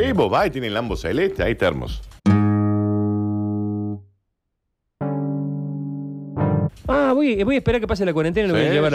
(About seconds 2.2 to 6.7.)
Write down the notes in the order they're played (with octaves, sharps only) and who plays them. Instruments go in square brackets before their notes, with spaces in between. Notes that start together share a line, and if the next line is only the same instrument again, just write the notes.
[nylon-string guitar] G#2 G#3
[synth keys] D3 G3 C#4
G2 A#2 D3 D#3 F3 G3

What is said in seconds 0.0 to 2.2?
Sí, vos vas y tienen el ambo celeste, ahí está hermoso.